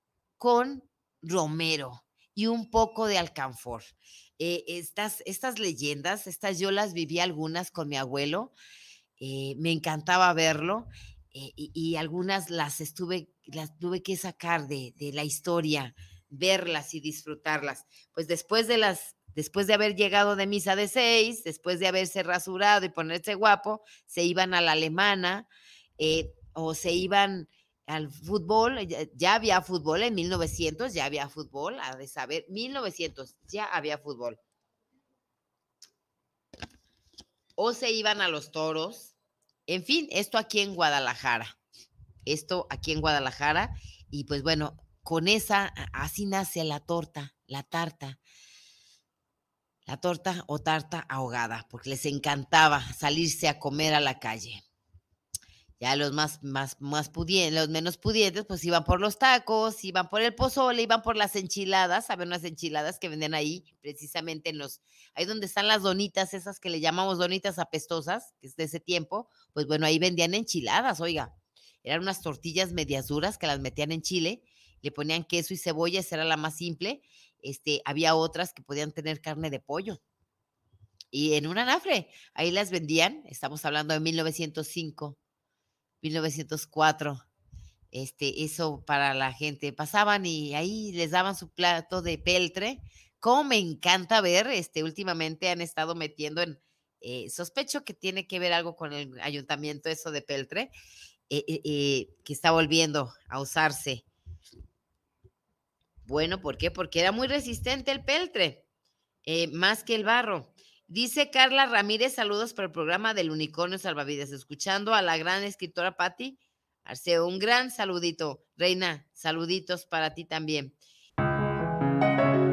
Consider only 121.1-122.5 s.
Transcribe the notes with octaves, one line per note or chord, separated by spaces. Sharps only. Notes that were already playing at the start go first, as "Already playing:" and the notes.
C#2
G#3
E3
C#3
G#3 D#5 F#5
C#3 C#5 E5
F#4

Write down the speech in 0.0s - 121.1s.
con romero y un poco de alcanfor. Eh, estas, estas leyendas, estas yo las viví algunas con mi abuelo, eh, me encantaba verlo eh, y, algunas las estuve, las tuve que sacar de, la historia, verlas y disfrutarlas. Pues después de las, después de haber llegado de misa de seis, después de haberse rasurado y ponerse guapo, se iban a la alemana eh, o se iban al fútbol, ya, había fútbol en 1900, ya había fútbol, a de saber, 1900, ya había fútbol. O se iban a los toros, en fin, esto aquí en Guadalajara. Esto aquí en Guadalajara. Y pues bueno, con esa, así nace la torta, la tarta. La torta o tarta ahogada, porque les encantaba salirse a comer a la calle. Ya los más, más, más pudientes, los menos pudientes, pues iban por los tacos, iban por el pozole, iban por las enchiladas. Había unas enchiladas que venden ahí, precisamente en los, ahí donde están las donitas, esas que le llamamos donitas apestosas, que es de ese tiempo. Pues bueno, ahí vendían enchiladas, oiga. Eran unas tortillas medias duras que las metían en chile, le ponían queso y cebolla, esa era la más simple. Este, había otras que podían tener carne de pollo. Y en un anafre, ahí las vendían, estamos hablando de 1905 1904. Este, eso para la gente. Pasaban y ahí les daban su plato de peltre. Como me encanta ver, este, últimamente han estado metiendo en, eh, sospecho que tiene que ver algo con el ayuntamiento, eso de peltre, eh, eh, que está volviendo a usarse. Bueno, ¿por qué? Porque era muy resistente el peltre, más que el barro. Dice Carla Ramírez, saludos para el programa del Unicornio Salvavidas, escuchando a la gran escritora Patti Arceo. Un gran saludito, Reina, saluditos para ti también.